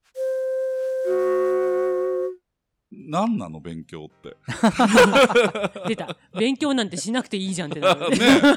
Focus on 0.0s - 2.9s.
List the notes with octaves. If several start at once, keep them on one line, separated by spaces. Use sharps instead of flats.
C5
F#4